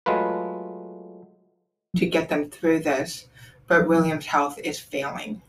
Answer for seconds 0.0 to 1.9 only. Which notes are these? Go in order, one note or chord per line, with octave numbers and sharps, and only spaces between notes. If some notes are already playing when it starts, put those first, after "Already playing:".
F#3 G#3 A3 F4 B4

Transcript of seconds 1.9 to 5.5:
to get them through this but William's health is failing.